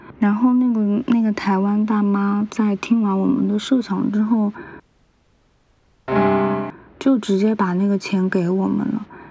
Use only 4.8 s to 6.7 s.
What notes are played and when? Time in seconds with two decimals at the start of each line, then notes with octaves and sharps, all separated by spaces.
6.08 C3
6.12 G#3
6.16 G2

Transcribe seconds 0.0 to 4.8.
然后那个那个台湾大妈在听完我们的设想之后，